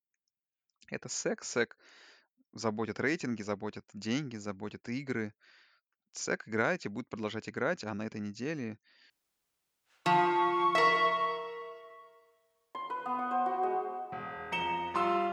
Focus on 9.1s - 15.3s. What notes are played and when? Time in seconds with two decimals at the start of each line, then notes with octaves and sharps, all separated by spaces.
10.06 F3 C#6
10.75 A#4 E5
12.75 C6
12.90 B4
13.06 B3
13.19 F#5
13.31 C5
13.46 F#4
13.63 G#3
14.12 E1
14.52 F2 A#5 C#7 E7 G7
14.94 G3 F4 C6 E6